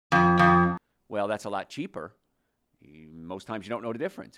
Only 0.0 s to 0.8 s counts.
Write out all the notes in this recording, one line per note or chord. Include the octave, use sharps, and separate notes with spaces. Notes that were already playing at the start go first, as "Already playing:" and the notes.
F2
F2